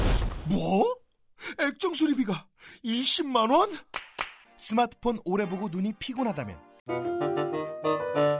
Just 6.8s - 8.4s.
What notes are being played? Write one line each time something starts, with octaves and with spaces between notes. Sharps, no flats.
B2 F4
F4
D3 G4
D3
D#3 D#5
D#3 D5
B4
D3 D5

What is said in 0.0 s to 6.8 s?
뭐? 액정 수리비가 20만 원? 스마트폰 오래 보고 눈이 피곤하다면,